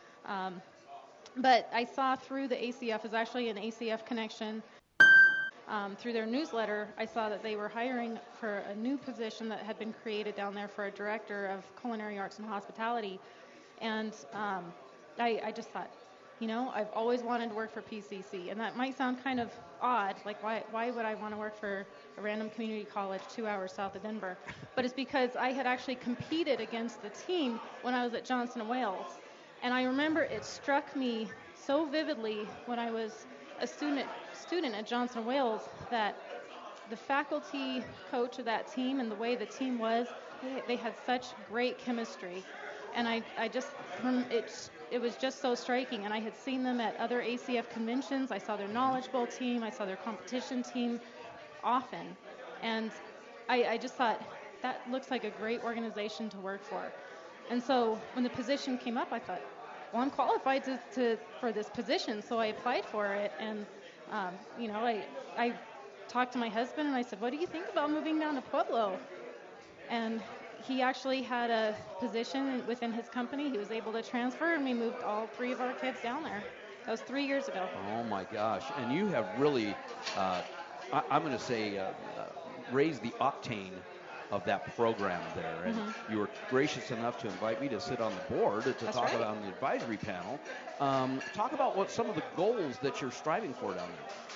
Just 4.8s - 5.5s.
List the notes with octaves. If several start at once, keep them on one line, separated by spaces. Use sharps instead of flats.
G6